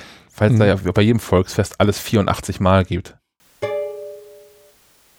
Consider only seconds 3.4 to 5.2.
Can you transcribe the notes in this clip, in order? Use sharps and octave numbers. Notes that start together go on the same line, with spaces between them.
G#4 D5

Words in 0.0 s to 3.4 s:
Falls Mhm. da ja bei jedem Volksfest alles 84 Mal gibt.